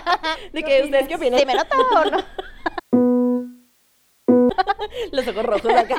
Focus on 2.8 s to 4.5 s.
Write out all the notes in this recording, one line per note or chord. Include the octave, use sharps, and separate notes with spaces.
B3
B3